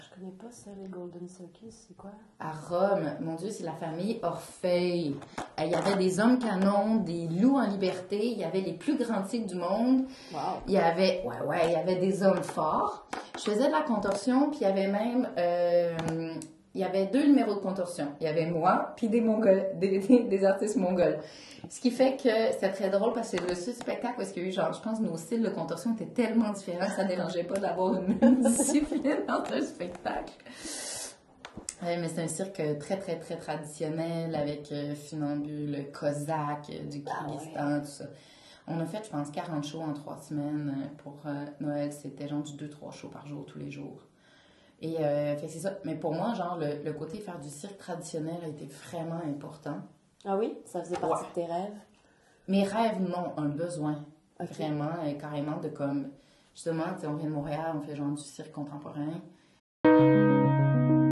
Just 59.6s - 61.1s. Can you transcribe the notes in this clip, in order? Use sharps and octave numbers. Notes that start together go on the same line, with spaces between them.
D#4 B4
C#3
G#3
C#4
C#3
C#3
B3
D#4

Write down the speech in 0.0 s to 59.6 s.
Je connais pas ça, les Golden Circus, c'est quoi? À Rome, mon Dieu, c'est la famille Orphée. Il y avait des hommes canons, des loups en liberté, il y avait les plus grands tigres du monde. Wow. Il y avait, ouais, ouais, il y avait des hommes forts. Je faisais de la contorsion, puis il y avait même euh, il y avait deux numéros de contorsion. Il y avait moi, puis des Mongols, des, des, artistes mongols. Ce qui fait que c'était très drôle parce que le spectacle, parce qu'il y a eu, genre, je pense, nos styles de contorsion étaient tellement différents, ça dérangeait pas d'avoir une, discipline dans un spectacle. mais c'est un cirque très, très, très traditionnel avec euh, funambule, cosaque, du ah Kyrgyzstan, tout ça. On a fait, je pense, 40 shows en trois semaines. Pour euh, Noël, c'était genre du 2-3 shows par jour, tous les jours. Et euh, c'est ça. Mais pour moi, genre, le, côté faire du cirque traditionnel a été vraiment important. Ah oui? Ça faisait partie de tes rêves? Mes rêves, non. Un besoin. Vraiment, et carrément, de comme. Justement, tu sais, on vient de Montréal, on fait genre du cirque contemporain.